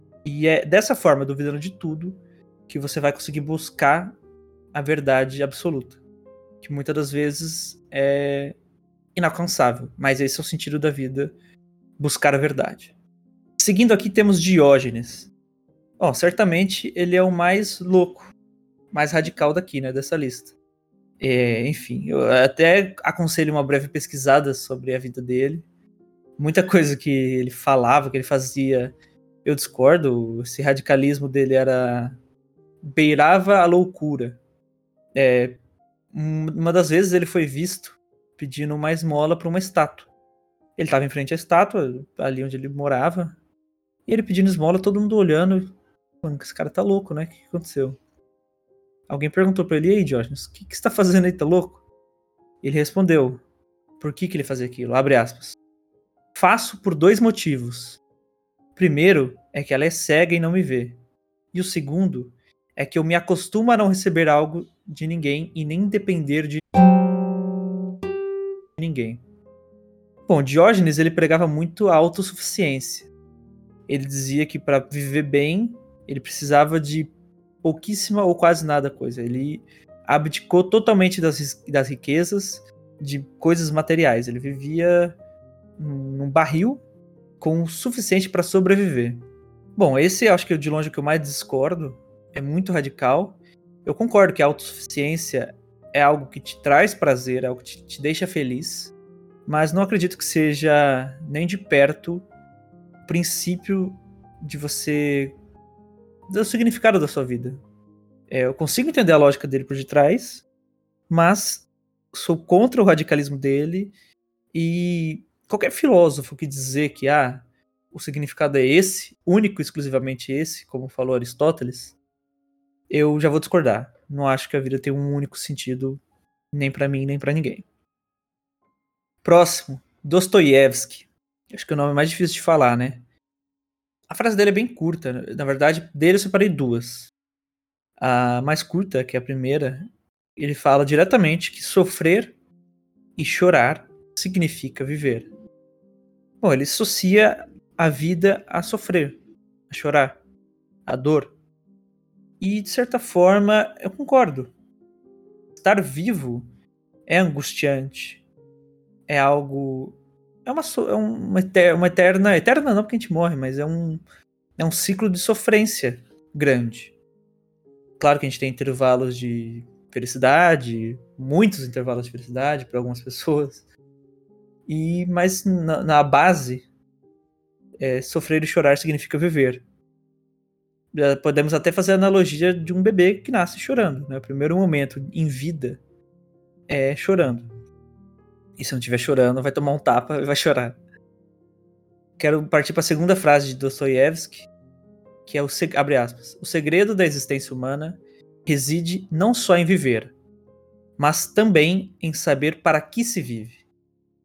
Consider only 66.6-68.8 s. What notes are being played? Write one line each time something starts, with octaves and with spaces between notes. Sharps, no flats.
F#3 G3 C5 G5
G4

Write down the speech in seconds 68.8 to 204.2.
ninguém. Bom, Diógenes ele pregava muito a autossuficiência. Ele dizia que para viver bem ele precisava de pouquíssima ou quase nada coisa. Ele abdicou totalmente das, das riquezas, de coisas materiais. Ele vivia num barril com o suficiente para sobreviver. Bom, esse acho que de longe o que eu mais discordo. É muito radical. Eu concordo que a autossuficiência é algo que te traz prazer, é algo que te, te deixa feliz, mas não acredito que seja nem de perto o princípio de você do significado da sua vida. É, eu consigo entender a lógica dele por detrás, mas sou contra o radicalismo dele e qualquer filósofo que dizer que ah, o significado é esse, único e exclusivamente esse, como falou Aristóteles, eu já vou discordar. Não acho que a vida tem um único sentido, nem para mim, nem para ninguém. Próximo, Dostoiévski. Acho que é o nome mais difícil de falar, né? A frase dele é bem curta. Na verdade, dele eu separei duas. A mais curta, que é a primeira, ele fala diretamente que sofrer e chorar significa viver. Bom, ele associa a vida a sofrer, a chorar, a dor. E de certa forma, eu concordo. Estar vivo é angustiante. É algo é uma, é uma, uma eterna. Eterna não porque a gente morre, mas é um, é um ciclo de sofrência grande. Claro que a gente tem intervalos de felicidade, muitos intervalos de felicidade para algumas pessoas. E mas na, na base, é, sofrer e chorar significa viver. Podemos até fazer a analogia de um bebê que nasce chorando. Né? O primeiro momento em vida é chorando. E se não estiver chorando, vai tomar um tapa e vai chorar. Quero partir para a segunda frase de Dostoiévski, que é o abre aspas. O segredo da existência humana reside não só em viver, mas também em saber para que se vive.